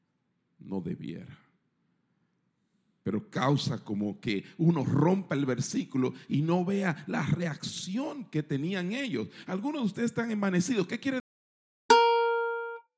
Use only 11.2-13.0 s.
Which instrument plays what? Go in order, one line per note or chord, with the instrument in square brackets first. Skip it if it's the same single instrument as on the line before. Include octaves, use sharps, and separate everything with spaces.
[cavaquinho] A#4